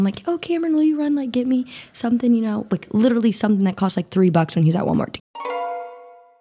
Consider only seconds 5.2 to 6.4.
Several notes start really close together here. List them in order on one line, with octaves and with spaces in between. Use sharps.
A#5 C#6 B4 F5